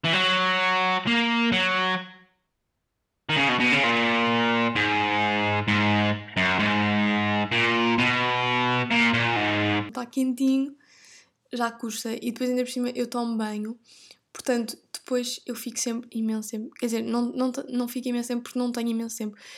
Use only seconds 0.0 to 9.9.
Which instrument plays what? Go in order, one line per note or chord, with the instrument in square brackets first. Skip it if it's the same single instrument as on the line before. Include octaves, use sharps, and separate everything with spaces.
[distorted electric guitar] E3
F#3
A#3
F#3
D#3
C#3
B2
B2
C#3
A#2
G#2
G#2
F#2
G#2
A#2
B2
A#2
A#2
G#2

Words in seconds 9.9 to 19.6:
está quentinho já custa. E depois ainda por cima eu tomo banho, portanto depois eu fico sempre imenso tempo. Quer dizer, não, não, não fico imenso tempo porque não tenho imenso tempo,